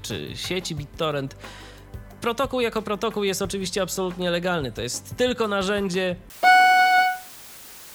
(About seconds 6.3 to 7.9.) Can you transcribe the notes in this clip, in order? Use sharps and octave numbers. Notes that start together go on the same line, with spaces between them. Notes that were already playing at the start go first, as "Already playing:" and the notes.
F#5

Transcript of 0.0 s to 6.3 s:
czy sieci BitTorrent, protokół jako protokół jest oczywiście absolutnie legalny. To jest tylko narzędzie,